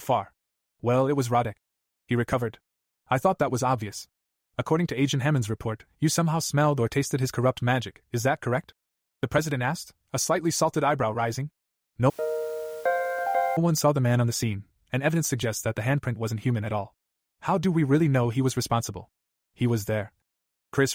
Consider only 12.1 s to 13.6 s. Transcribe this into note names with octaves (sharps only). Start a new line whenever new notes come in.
A#4 D#5
C5 F5
F5
G5
C5 F5